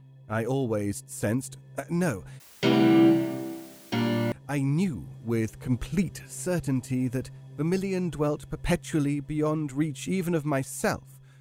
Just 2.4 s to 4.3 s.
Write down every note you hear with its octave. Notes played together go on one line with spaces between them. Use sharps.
D2 C3 E3 G3
A#2 G3 D4